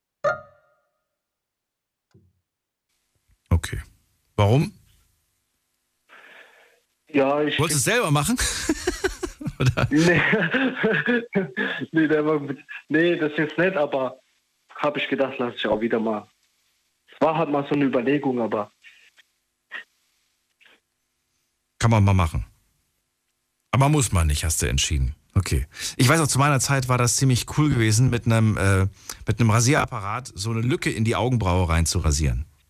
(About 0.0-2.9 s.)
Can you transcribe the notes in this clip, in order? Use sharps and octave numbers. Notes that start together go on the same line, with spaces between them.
D5 D#5 F5